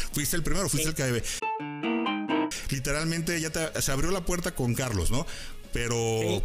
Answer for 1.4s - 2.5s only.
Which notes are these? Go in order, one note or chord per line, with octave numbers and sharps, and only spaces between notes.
A4
D3
A#3 B3 E4
G#3 D#4 G5 C6
B1 C4 D#4 E4 A#4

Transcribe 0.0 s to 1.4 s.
Fuiste el primero, fuiste sí. el que